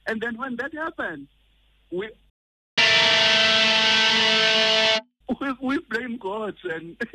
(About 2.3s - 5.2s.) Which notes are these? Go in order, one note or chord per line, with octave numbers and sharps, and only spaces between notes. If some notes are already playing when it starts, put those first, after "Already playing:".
A3 A#4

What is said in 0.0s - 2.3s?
And then when that happens, we,